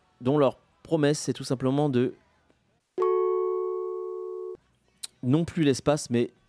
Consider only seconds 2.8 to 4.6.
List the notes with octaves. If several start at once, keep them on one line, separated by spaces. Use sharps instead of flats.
F#4 A4 C#6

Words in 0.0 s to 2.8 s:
dont leur promesse c'est tout simplement de